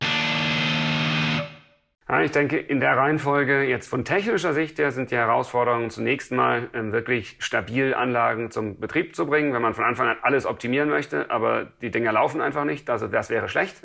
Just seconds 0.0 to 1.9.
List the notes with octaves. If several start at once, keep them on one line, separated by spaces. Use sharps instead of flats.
D#2 D4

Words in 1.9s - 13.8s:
Ich denke, in der Reihenfolge jetzt von technischer Sicht her sind die Herausforderungen zunächst mal ähm, wirklich stabil Anlagen zum Betrieb zu bringen, wenn man von Anfang an alles optimieren möchte, aber die Dinger laufen einfach nicht, also das wäre schlecht.